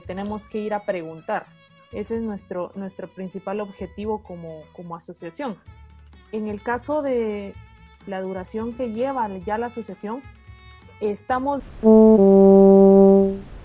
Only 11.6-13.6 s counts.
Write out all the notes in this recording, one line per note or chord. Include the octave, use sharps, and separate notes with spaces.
A3
G3